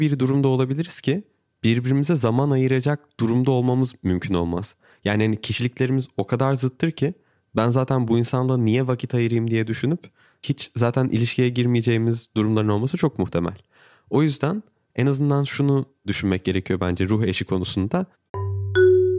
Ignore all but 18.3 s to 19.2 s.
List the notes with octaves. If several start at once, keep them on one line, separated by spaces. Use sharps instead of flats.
G2
F#4